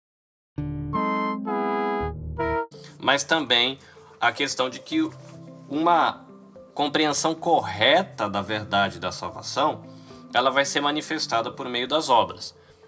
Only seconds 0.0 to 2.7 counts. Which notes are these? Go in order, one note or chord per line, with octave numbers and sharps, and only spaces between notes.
D#1 D3
F#3 G#3 C4 D#4 A4 C6
B3 E4 G#4
D1 D#2
E4 A#4